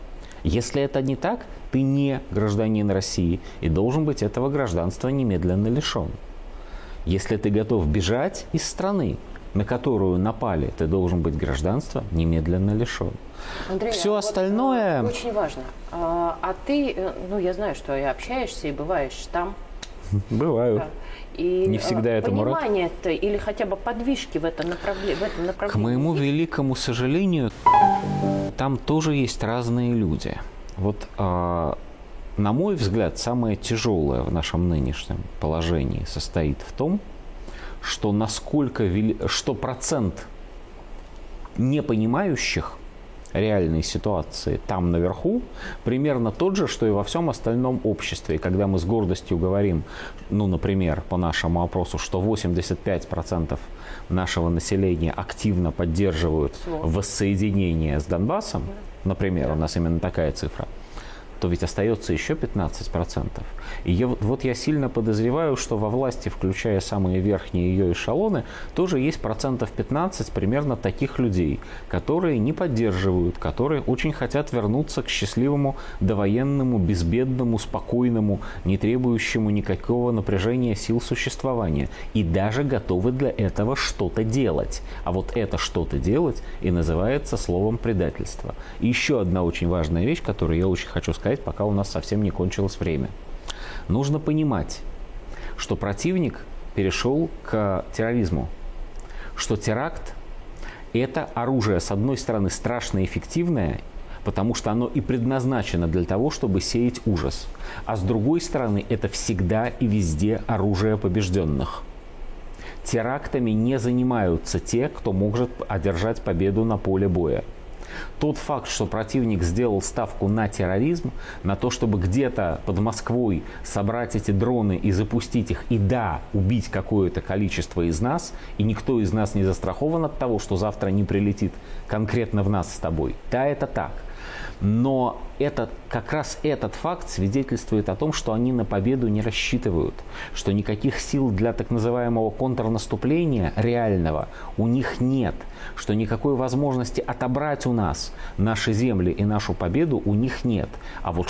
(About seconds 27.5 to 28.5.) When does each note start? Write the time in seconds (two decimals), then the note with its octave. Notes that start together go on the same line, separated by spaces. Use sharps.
27.66 B5
27.74 G#5
27.81 G3 G5
28.02 G1
28.22 G2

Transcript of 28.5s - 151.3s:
там тоже есть разные люди. Вот, а, на мой взгляд, самое тяжелое в нашем нынешнем положении состоит в том, что насколько вели... что процент непонимающих реальной ситуации там наверху примерно тот же, что и во всем остальном обществе. И когда мы с гордостью говорим, ну, например, по нашему опросу, что 85% нашего населения активно поддерживают воссоединение с Донбассом, например, у нас именно такая цифра– то ведь остается еще 15%. И вот я сильно подозреваю, что во власти, включая самые верхние ее эшелоны, тоже есть процентов 15 примерно таких людей, которые не поддерживают, которые очень хотят вернуться к счастливому довоенному, безбедному, спокойному, не требующему никакого напряжения сил существования. И даже готовы для этого что-то делать. А вот это что-то делать и называется словом предательство. И еще одна очень важная вещь, которую я очень хочу сказать, сказать, пока у нас совсем не кончилось время. Нужно понимать, что противник перешел к терроризму, что теракт– это оружие, с одной стороны, страшно эффективное, потому что оно и предназначено для того, чтобы сеять ужас, а с другой стороны, это всегда и везде оружие побежденных. Терактами не занимаются те, кто может одержать победу на поле боя. Тот факт, что противник сделал ставку на терроризм, на то, чтобы где-то под Москвой собрать эти дроны и запустить их, и да, убить какое-то количество из нас, и никто из нас не застрахован от того, что завтра не прилетит конкретно в нас с тобой. Да, это так. Но этот, как раз этот факт свидетельствует о том, что они на победу не рассчитывают, что никаких сил для так называемого контрнаступления реального у них нет, что никакой возможности отобрать у нас наши земли и нашу победу у них нет. А вот